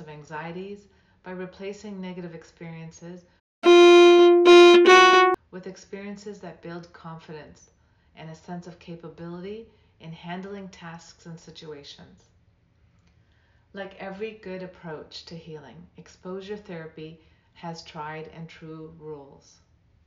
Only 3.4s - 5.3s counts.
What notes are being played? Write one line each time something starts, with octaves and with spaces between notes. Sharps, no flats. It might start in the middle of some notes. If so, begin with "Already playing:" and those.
F4
F4
F#4